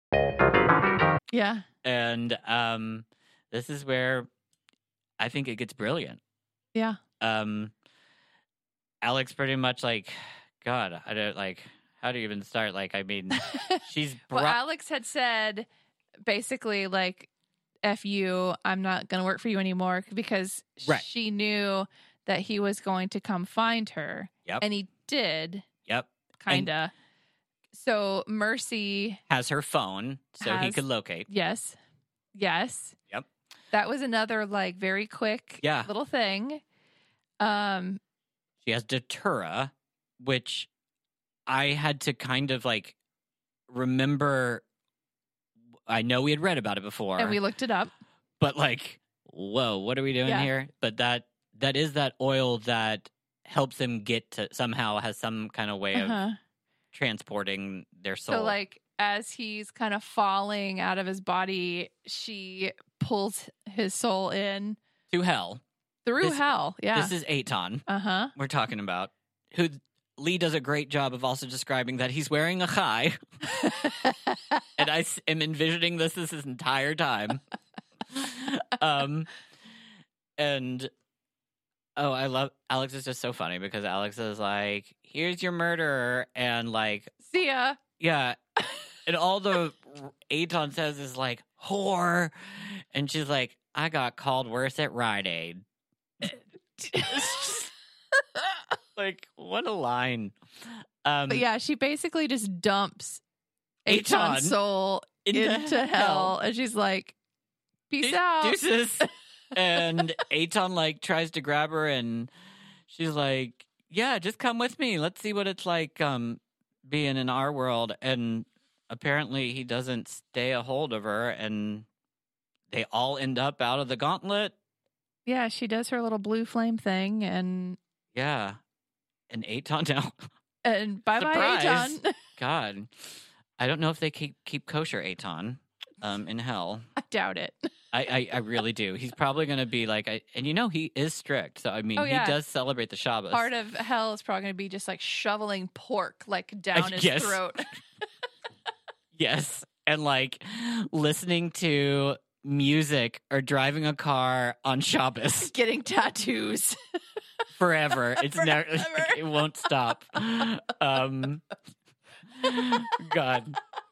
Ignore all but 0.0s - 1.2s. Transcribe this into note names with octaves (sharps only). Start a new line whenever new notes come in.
C#2 D#5
C2 F3 F#3 F4
G1 F#3 B3 C4 B4 F5
D3 E3 F3 C#4
G3 F#4 G4 A#4
F2 D#3 G4 A#4 A#5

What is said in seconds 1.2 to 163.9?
yeah. and um, this is where I think it gets brilliant. Yeah. Um, Alex pretty much like, God, I don't like. How do you even start? Like, I mean, she's well. Alex had said basically like, "F you, I'm not going to work for you anymore," because Right. she knew that he was going to come find her, Yep. and he did, yep, kind of. So Mercy, has her phone so he could locate. yes, yes, Yep. That was another like very quick, Yeah. little thing. Um, She has Datura, which I had to kind of like remember. I know we had read about it before, and we looked it up. but like, whoa, what are we doing Yeah. here? But that that is that oil that helps him get to somehow has some kind of way of Uh-huh. transporting their soul. So like as he's kind of falling out of his body, she pulls his soul in to hell. through This- hell. Yeah. This is Eitan uh huh. we're talking about. Who Leigh does a great job of also describing that he's wearing a chai, and I am envisioning this this entire time. um, and oh, I love Alex is just so funny because Alex is like, "Here's your murderer," and like, See ya. yeah, and all the Eitan says is like whore, and she's like, "I got called worse at Rite Aid." like what a line. Um, But yeah, she basically just dumps Eitan soul into, hell. and she's like, "Peace Deu- out." Deuces. and Eitan like tries to grab her and she's like, Yeah, just come with me. Let's see what it's like um being in our world. And apparently he doesn't stay a hold of her and they all end up out of the gauntlet. Yeah, she does her little blue flame thing, and Yeah. And Eitan now and bye bye. Eitan. God. I don't know if they keep keep kosher Eitan um in hell. I doubt it. I, I, I really do. He's probably going to be like, I, and you know, he is strict. So, I mean, Oh, yeah. he does celebrate the Shabbos. Part of hell is probably going to be just like shoveling pork like down his Yes. throat. yes. And like listening to music or driving a car on Shabbos Getting tattoos. forever. It's never, Forever. it won't stop. Um, God.